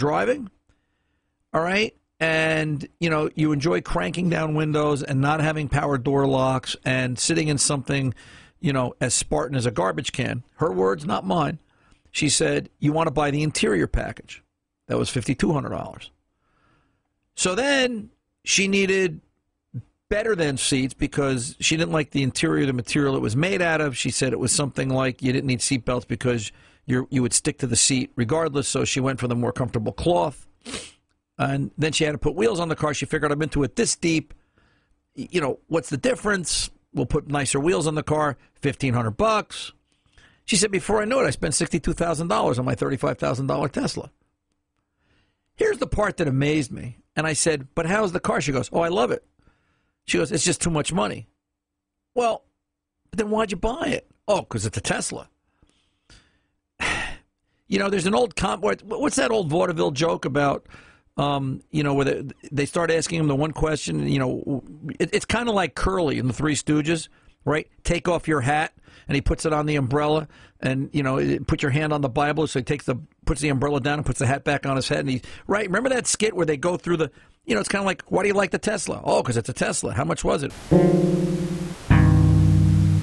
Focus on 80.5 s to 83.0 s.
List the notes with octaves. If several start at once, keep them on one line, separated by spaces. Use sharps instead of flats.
D#3 F3 F#3
C2 G2 D#3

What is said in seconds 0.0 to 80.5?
driving, all right, and you know you enjoy cranking down windows and not having power door locks and sitting in something, you know, as Spartan as a garbage can. Her words, not mine. She said you want to buy the interior package. That was fifty two hundred dollars. So then she needed better than seats because she didn't like the interior, the material it was made out of. She said it was something like you didn't need seatbelts because you you would stick to the seat regardless. So she went for the more comfortable cloth. And then she had to put wheels on the car. She figured I'm into it this deep. You know, what's the difference? We'll put nicer wheels on the car, fifteen hundred bucks. She said before I knew it, I spent sixty two thousand dollars on my thirty five thousand dollar Tesla. Here's the part that amazed me. And I said, But how's the car? She goes, Oh, I love it. She goes, It's just too much money. Well, then why'd you buy it? Oh, because it's a Tesla. You know, there's an old comp. What's that old vaudeville joke about? Um, you know, where they, they start asking him the one question. You know, it, it's kind of like Curly in the Three Stooges, right? Take off your hat, and he puts it on the umbrella, and you know, put your hand on the Bible. So he takes the puts the umbrella down and puts the hat back on his head, and he right. Remember that skit where they go through the. You know, it's kind of like, why do you like the Tesla? Oh, because it's a Tesla. How much was it?